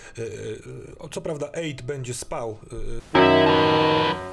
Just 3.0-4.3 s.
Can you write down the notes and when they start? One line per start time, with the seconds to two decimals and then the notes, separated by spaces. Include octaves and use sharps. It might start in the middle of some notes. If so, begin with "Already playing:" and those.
3.15 F#2 D#3 E4 E5
3.46 F3 B4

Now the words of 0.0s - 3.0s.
E, e, co prawda, Aid będzie spał e,